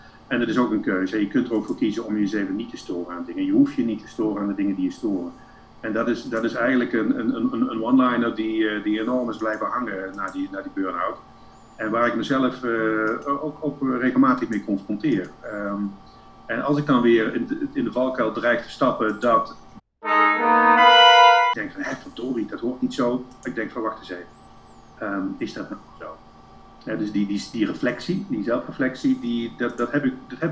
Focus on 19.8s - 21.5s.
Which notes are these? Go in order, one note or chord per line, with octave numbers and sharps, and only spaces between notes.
G#3 D#4 A4
A#3 B3 D#4
A#4 B4 F5 B5